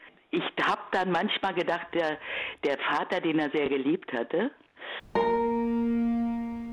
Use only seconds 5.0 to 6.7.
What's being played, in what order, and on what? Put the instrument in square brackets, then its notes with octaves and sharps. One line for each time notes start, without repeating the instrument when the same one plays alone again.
[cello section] A#3 [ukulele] A#4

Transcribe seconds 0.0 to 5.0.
Ich habe dann manchmal gedacht, der, der Vater, den er sehr geliebt hatte,